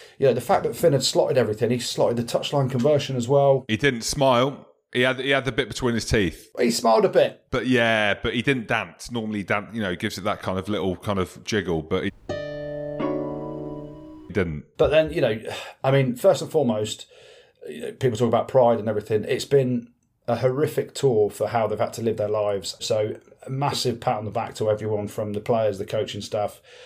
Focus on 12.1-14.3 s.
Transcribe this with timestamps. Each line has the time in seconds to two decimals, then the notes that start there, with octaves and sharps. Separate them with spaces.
12.29 D3 D5 D#5
13.00 A#3 D4 D#4 F#4 C#5 B5